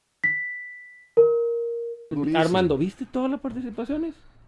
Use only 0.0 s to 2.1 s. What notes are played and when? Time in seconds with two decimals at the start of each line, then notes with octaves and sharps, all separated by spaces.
0.24 B6
1.17 A#4